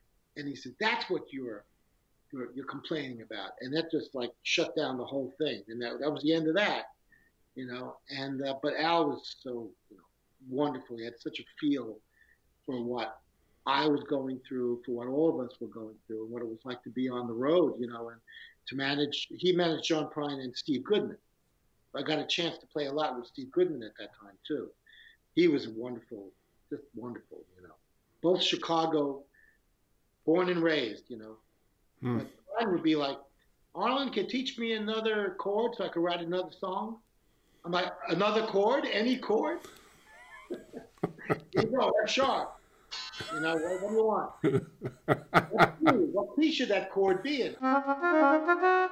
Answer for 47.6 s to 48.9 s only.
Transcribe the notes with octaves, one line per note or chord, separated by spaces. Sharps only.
C4
C#4
C#4
F4
D#4
C#4
D#4
F4
F#4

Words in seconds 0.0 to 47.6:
And he said, That's what you're, you're, you're complaining about. And that just like shut down the whole thing. And that, that was the end of that, you know. And, uh, but Al was so, you know, wonderful. He had such a feel for what I was going through, for what all of us were going through, and what it was like to be on the road, you know, and to manage. He managed John Prine and Steve Goodman. I got a chance to play a lot with Steve Goodman at that time too. He was wonderful, just wonderful, you know. Both Chicago, born and raised, you know. Hmm. But Prine would be like, Arlen, can teach me another chord so I could write another song. I'm like, another chord, any chord. you know, F sharp. You know, what, what do you want? what, key, what key should that chord be in?